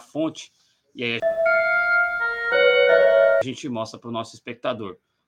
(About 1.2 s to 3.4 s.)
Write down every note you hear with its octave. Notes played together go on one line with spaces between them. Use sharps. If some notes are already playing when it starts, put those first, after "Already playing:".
E5
F5 C#7
A#4
B4 C#5 F#5
A#4 C#5 D#5 E5